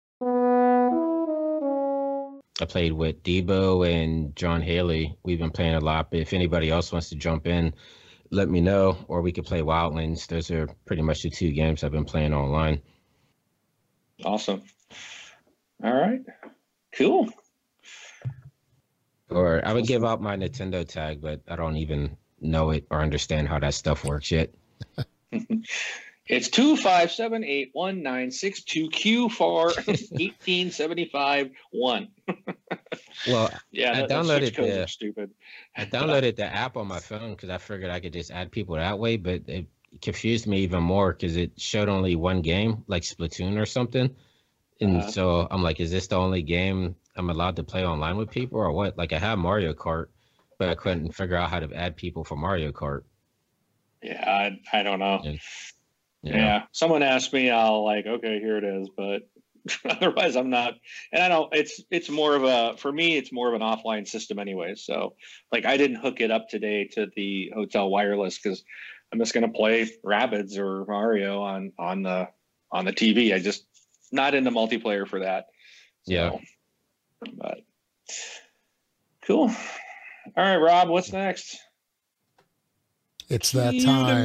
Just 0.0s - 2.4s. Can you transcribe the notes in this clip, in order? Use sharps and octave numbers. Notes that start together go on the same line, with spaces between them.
B3
E4
D#4
C#4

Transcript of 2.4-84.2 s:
I played with Debo and John Haley. We've been playing a lot. But if anybody else wants to jump in, let me know, or we could play Wildlands. Those are pretty much the two games I've been playing online. Awesome. All right. Cool. Or I would give out my Nintendo tag, but I don't even know it or understand how that stuff works yet. It's two five seven eight one nine six two Q for eighteen seventy five one. Well, Yeah, I that- downloaded the- stupid. I downloaded the app on my phone because I figured I could just add people that way, but it confused me even more because it showed only one game, like Splatoon or something. And Uh-huh. so I'm like, is this the only game I'm allowed to play online with people or what? Like I have Mario Kart, but I couldn't figure out how to add people for Mario Kart. Yeah, I, I don't know. Yeah. Yeah. Someone asked me, I'll like, okay, here it is, but otherwise I'm not and I don't it's it's more of a for me it's more of an offline system anyway. So like I didn't hook it up today to the hotel wireless because I'm just gonna play Rabbids or Mario on on the on the TV. I just not into multiplayer for that. So, Yeah. But cool. All right, Rob, what's next? It's that Cue time.